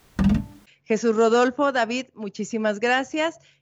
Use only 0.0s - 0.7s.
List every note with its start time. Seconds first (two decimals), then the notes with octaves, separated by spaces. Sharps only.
0.19 F3
0.24 F#3
0.29 A3
0.34 D4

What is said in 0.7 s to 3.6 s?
Jesús Rodolfo, David, muchísimas gracias.